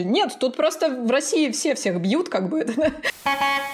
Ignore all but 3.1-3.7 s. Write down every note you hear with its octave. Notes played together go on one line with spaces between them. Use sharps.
C#4
C#4